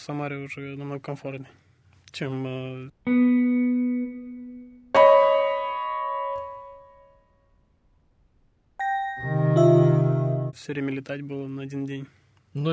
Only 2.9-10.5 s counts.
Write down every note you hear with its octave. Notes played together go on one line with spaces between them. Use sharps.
B3
C#5 D#5 B5
G5 A#6
C3 D#3
F4 E5